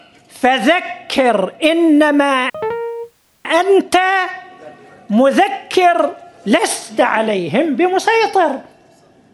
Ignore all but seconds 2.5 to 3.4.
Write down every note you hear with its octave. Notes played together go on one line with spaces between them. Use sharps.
D#5
A4
A#4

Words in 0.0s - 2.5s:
فذكر إنما